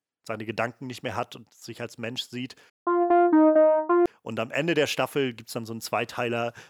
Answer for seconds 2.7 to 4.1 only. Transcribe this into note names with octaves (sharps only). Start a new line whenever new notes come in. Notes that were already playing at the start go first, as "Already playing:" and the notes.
F4
F4
D#4
D#4
F4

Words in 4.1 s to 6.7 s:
Und am Ende der Staffel gibt es dann so einen Zweiteiler,